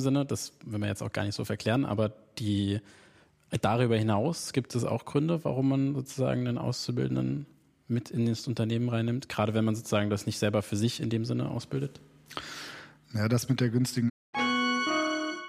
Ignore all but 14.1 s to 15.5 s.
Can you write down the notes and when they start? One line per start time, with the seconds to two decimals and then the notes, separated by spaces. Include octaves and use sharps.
14.35 B3 G#5 C#6 F#6
14.87 D#4 F4 D#5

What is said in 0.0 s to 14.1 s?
Sinne, das will man jetzt auch gar nicht so verklären, aber die, darüber hinaus gibt es auch Gründe, warum man sozusagen einen Auszubildenden mit in das Unternehmen reinnimmt, gerade wenn man sozusagen das nicht selber für sich in dem Sinne ausbildet? Ja, das mit der günstigen